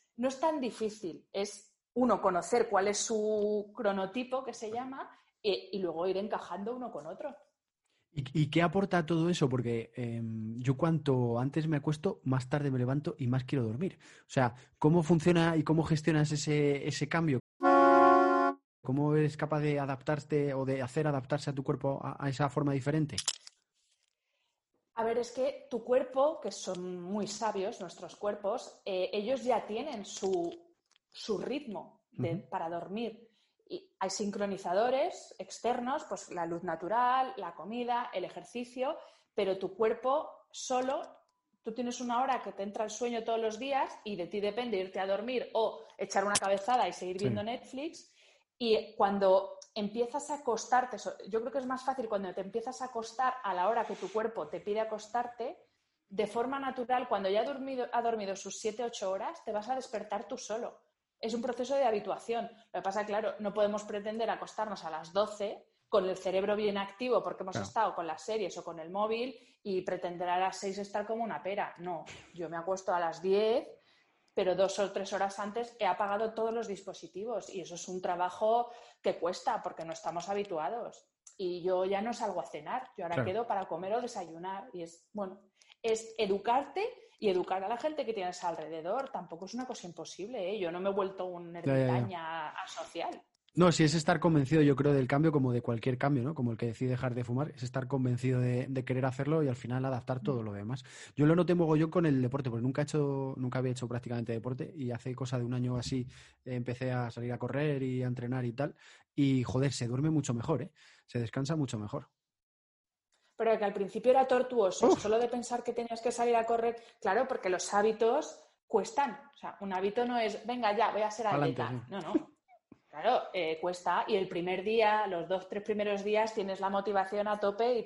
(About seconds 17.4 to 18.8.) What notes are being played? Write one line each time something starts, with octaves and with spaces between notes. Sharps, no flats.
C#4 F4 F#4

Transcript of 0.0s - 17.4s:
No es tan difícil, es uno conocer cuál es su cronotipo, que se llama, y luego ir encajando uno con otro. ¿Y, qué aporta todo eso? Porque em, yo cuanto antes me acuesto, más tarde me levanto y más quiero dormir. O sea, ¿cómo funciona y cómo gestionas ese, ese cambio?